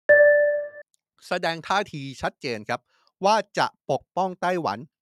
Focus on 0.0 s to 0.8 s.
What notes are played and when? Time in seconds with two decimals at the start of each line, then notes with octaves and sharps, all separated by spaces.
0.09 D5 A6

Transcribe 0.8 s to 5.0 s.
แสดงท่าทีชัดเจนครับว่าจะปกป้องไต้หวัน